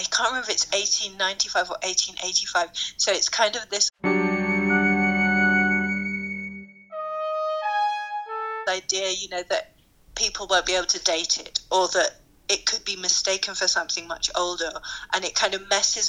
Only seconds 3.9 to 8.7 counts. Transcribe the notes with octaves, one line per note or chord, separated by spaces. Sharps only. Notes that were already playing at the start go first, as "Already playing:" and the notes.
D#2 F#3 G3 D4 G4 C#7
F#5
D#5
G#5
A4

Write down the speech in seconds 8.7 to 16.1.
idea you know that people won't be able to date it or that it could be mistaken for something much older and it kind of messes